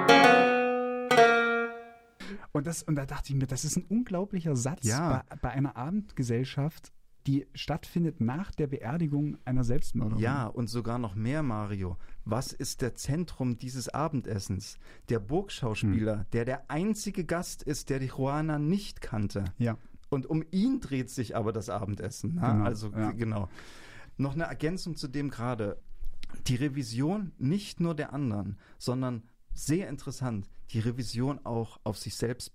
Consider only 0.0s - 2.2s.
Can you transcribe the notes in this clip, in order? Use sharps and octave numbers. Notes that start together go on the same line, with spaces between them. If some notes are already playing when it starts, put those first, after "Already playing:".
Already playing: F2 C#3 F#3
A#3 C#4
B3
B3
A#3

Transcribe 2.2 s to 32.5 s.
Und, das, und da dachte ich mir, das ist ein unglaublicher Satz bei, bei einer Abendgesellschaft die stattfindet nach der Beerdigung einer Selbstmörderin. Ja, und sogar noch mehr, Mario. Was ist der Zentrum dieses Abendessens? Der Burgschauspieler, hm. der der einzige Gast ist, der die Juana nicht kannte. Ja. Und um ihn dreht sich aber das Abendessen. Ne? Genau, also ja. genau. Noch eine Ergänzung zu dem gerade. Die Revision nicht nur der anderen, sondern sehr interessant, die Revision auch auf sich selbst